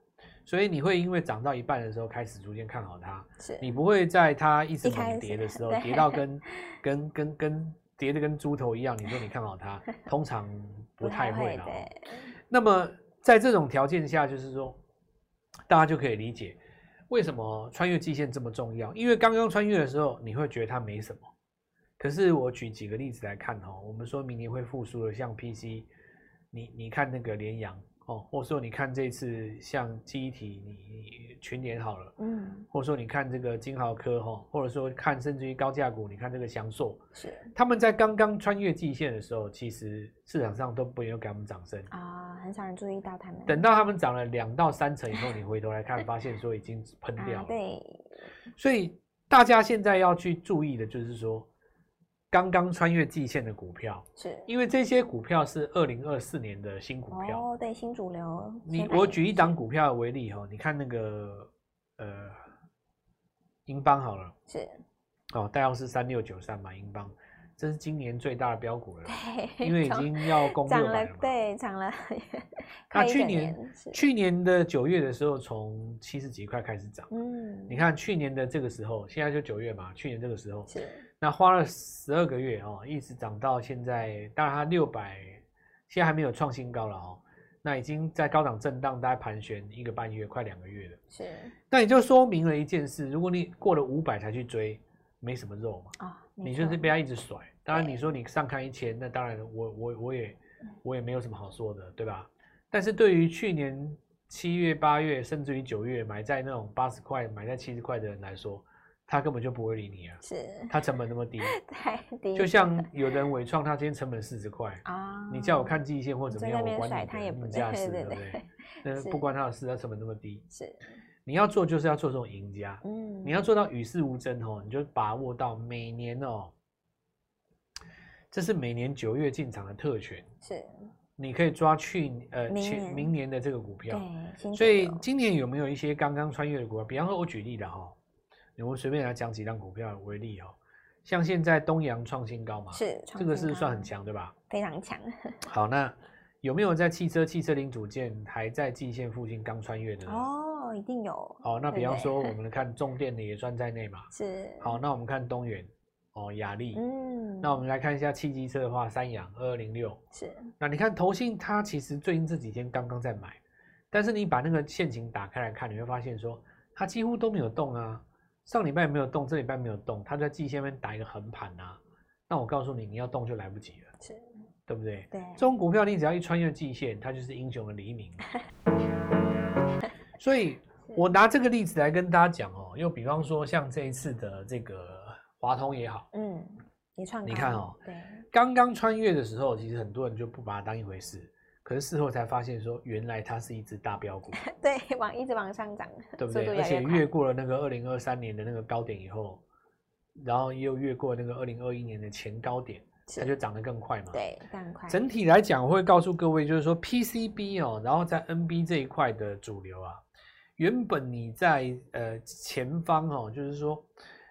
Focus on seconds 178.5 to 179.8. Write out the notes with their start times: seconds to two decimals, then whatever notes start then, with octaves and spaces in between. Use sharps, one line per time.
178.66 F#2 E3 A3
179.11 F#2 E3 A3
179.56 C#3 F#3 C#4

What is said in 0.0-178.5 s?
所以你会因为涨到一半的时候开始逐渐看好它，是你不会在它一直猛跌的时候跌到跟跟跟跟跌的跟猪头一样，你说你看好它，通常不太会了。那么在这种条件下，就是说大家就可以理解为什么穿越季线这么重要，因为刚刚穿越的时候你会觉得它没什么，可是我举几个例子来看哈，我们说明年会复苏的，像 PC，你你看那个联阳。哦，或者说你看这次像记忆体，你群联好了，嗯，或者说你看这个金豪科哈，或者说看甚至于高价股，你看这个祥硕，是他们在刚刚穿越季线的时候，其实市场上都不用给他们掌声啊，很少人注意到他们。等到他们涨了两到三成以后，你回头来看，发现说已经喷掉了。啊、对，所以大家现在要去注意的就是说。刚刚穿越季线的股票，是因为这些股票是二零二四年的新股票哦，对，新主流。你我举一档股票为例哈，你看那个呃，英邦好了，是哦，代号是三六九三嘛，英邦。这是今年最大的标股了，对，因为已经要攻六百了嘛。对，涨了。它去年去年的九月的时候，从七十几块开始涨。嗯，你看去年的这个时候，现在就九月嘛，去年这个时候是那花了十二个月哦，一直涨到现在。当然它六百，现在还没有创新高了哦。那已经在高档震荡，大概盘旋一个半月，快两个月了。是，那也就说明了一件事：如果你过了五百才去追。没什么肉嘛，啊，你就是被他一直甩。当然你说你上看一千，那当然我我我也我也没有什么好说的，对吧？但是对于去年七月、八月，甚至于九月买在那种八十块、买在七十块的人来说，他根本就不会理你啊。是，他成本那么低， 太低。就像有人伪创，他今天成本四十块啊，你叫我看季线或怎么样，我管你他也不价值， 对不对？那不关他的事，他成本那么低。是。你要做就是要做这种赢家，嗯，你要做到与世无争哦，你就把握到每年哦，这是每年九月进场的特权，是，你可以抓去呃前明年的这个股票，对，所以今年有没有一些刚刚穿越的股票？比方说，我举例的哈，我随便来讲几档股票为例哦，像现在东阳创新高嘛，是，这个是算很强对吧？非常强。好，那有没有在汽车汽车零组件还在季线附近刚穿越的？哦。哦，一定有。哦，那比方说，我 们看重电的也算在内嘛。是。好，那我们看东元，哦，雅力。嗯。那我们来看一下汽机车的话，三阳二二零六。是。那你看投信，它其实最近这几天刚刚在买，但是你把那个线型打开来看，你会发现说，它几乎都没有动啊。上礼拜没有动，这礼拜没有动，它在季线面打一个横盘啊。那我告诉你，你要动就来不及了。是。对不对？对，这种股票你只要一穿越季线，它就是英雄的黎明。